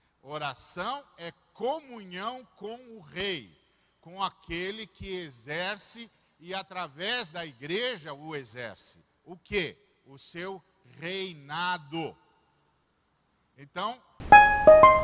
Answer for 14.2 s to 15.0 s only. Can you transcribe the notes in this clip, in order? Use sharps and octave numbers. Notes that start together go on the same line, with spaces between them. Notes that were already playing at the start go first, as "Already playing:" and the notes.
G#5
D#5
C6